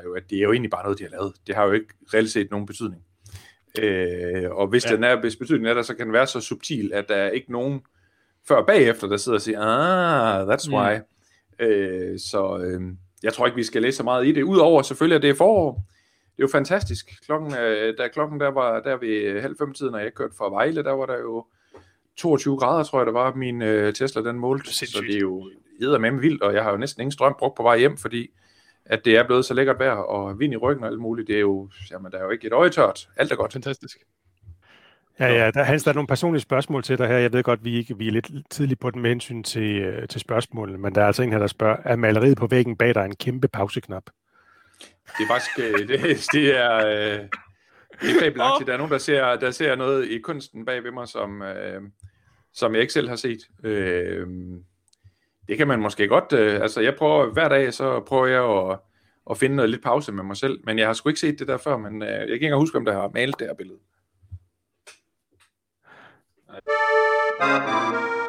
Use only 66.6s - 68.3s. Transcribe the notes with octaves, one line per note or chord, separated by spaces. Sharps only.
A4 D5
C#3 G#3 C#4 C5 F5 D#6
A#2 C4 E4 D6
A#4